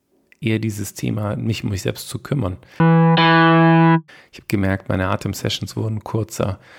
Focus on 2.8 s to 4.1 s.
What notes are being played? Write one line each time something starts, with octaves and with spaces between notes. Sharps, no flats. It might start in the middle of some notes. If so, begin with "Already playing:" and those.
Already playing: E3
E3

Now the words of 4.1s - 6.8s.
Ich habe gemerkt, meine Atemsessions wurden kurzer,